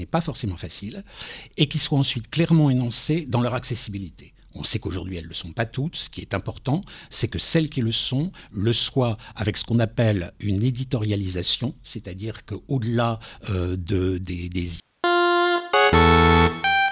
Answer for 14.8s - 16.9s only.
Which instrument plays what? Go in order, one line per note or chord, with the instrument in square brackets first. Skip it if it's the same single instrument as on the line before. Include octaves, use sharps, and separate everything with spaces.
[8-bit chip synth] F4
G#4 C#5 F#5
E2 A4 C#6
G5